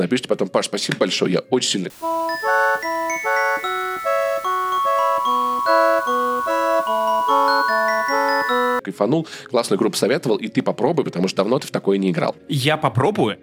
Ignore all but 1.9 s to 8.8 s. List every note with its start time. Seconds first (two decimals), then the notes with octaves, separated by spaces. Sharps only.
2.02 E4
2.29 A6
2.43 A4 C#5 F#5
2.83 E4 B6
3.10 C#7
3.24 A4 C#5 F#5
3.36 B6
3.63 F#4 E6
4.05 C#5 E5
4.44 F#4 C#6
4.72 C#6
4.85 C#5 E5
4.99 B5
5.25 B3 C#6
5.66 E4 C#5 E5 F#6
6.07 B3 C#6
6.47 E4 C#5 E5
6.87 A3 B5
7.07 B5
7.28 C#4 A4 C#6
7.48 F#6
7.68 A3 A6
7.88 B6
8.08 C#4 A4 B6
8.29 A6
8.49 B3 E6